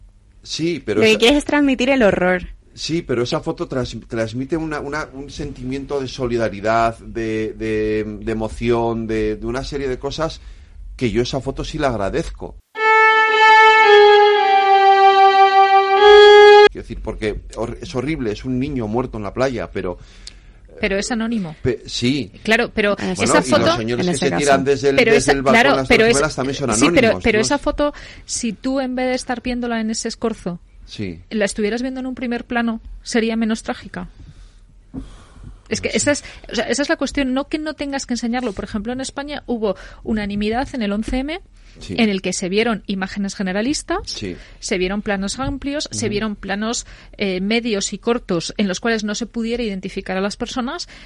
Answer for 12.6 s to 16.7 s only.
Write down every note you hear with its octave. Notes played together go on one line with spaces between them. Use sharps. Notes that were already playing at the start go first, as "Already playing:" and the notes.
A4
A4
G#4
G4
G#4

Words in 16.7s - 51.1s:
Quiero decir, porque es horrible, es un niño muerto en la playa, pero pero es anónimo. sí. Claro, pero bueno, esa y foto. Los señores que se tiran desde el, pero desde esa, el balcón claro, las pero es, también son sí, anónimos. pero, pero ¿no? esa foto, si tú en vez de estar viéndola en ese escorzo, sí. la estuvieras viendo en un primer plano, sería menos trágica. Es que esa es, o sea, esa es la cuestión, no que no tengas que enseñarlo. Por ejemplo, en España hubo unanimidad en el 11M Sí. en el que se vieron imágenes generalistas, Sí. se vieron planos amplios, se vieron planos eh, medios y cortos en los cuales no se pudiera identificar a las personas,